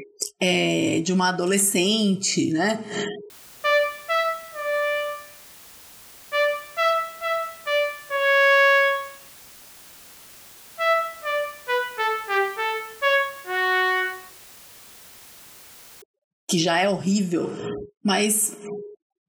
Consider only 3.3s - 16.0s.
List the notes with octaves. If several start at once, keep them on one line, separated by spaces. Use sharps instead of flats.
D5
E5
D5
D5
E5
E5
D5
C#5
E5
D5
B4
A4
G4
A4
C#5
F#4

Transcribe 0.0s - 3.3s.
é, de uma adolescente, né?